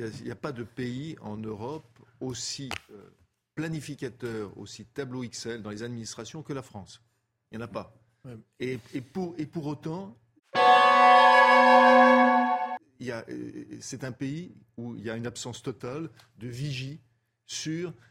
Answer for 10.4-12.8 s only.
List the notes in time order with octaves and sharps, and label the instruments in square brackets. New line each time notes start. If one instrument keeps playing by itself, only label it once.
[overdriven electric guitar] B3 [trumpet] C5 [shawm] C#5 [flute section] F#5 A5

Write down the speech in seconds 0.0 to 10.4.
a, pas de pays en Europe aussi planificateur, aussi tableau XL dans les administrations que la France. Il n'y en a pas. Et, pour, et pour autant,